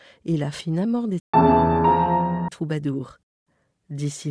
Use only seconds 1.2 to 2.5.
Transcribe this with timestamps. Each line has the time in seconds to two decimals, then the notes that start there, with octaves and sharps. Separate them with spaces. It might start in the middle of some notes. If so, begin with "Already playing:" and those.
1.33 E2 C#3 E3 A5
1.84 F3 A#5